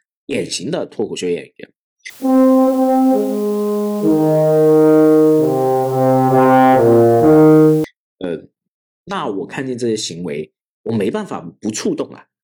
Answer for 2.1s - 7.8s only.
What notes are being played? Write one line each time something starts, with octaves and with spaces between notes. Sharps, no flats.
C4
C4
G#3
D#3
C3
C3
C3
A#2
D#3